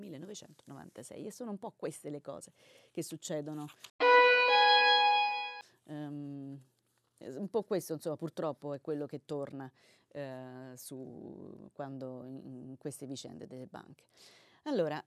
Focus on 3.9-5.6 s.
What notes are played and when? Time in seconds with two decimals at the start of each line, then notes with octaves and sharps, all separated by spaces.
4.00 B4
4.50 G#5